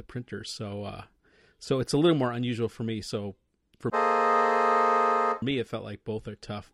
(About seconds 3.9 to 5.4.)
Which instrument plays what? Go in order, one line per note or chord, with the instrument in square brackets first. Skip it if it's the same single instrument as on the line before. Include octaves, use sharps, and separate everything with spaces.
[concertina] A#3 G#4 A4 C5 D#5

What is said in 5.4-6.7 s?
me, it felt like both are tough,